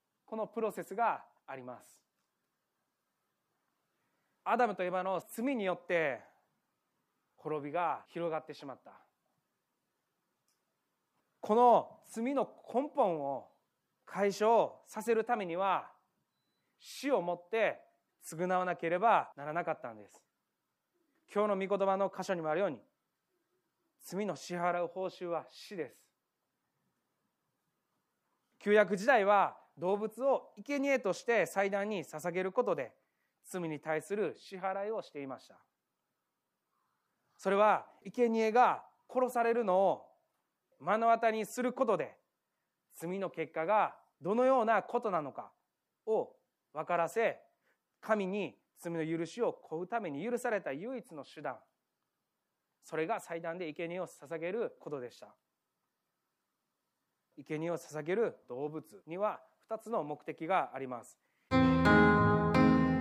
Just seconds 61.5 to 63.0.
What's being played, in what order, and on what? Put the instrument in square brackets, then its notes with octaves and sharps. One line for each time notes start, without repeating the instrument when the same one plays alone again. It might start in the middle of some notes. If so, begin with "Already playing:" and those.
[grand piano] E2 [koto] C4
[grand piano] D#3 A3 D#4 G#4 [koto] G#3
[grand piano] E2
[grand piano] D#3 A3 D#4 G#4 [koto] C4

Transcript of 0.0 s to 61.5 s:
このプロセスがあります。アダムとエバの罪によって滅びが広がってしまった。この罪の根本を解消させるためには死をもって償わなければならなかったんです。今日の御言葉の箇所にもあるように罪の支払う報酬は死です。旧約時代は動物を生贄として祭壇に捧げることで罪に対する支払いをしていました。それは生贄が殺されるのを目の当たりにすることで罪の結果がどのようなことなのかを分からせ神に罪の許しを請うために許された唯一の手段。それが祭壇で生贄を捧げることでした。生贄を捧げる動物には2つの目的があります。